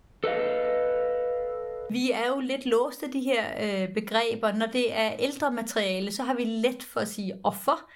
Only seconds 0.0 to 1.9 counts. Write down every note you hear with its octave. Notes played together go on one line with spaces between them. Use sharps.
A4 B4 D#5 F5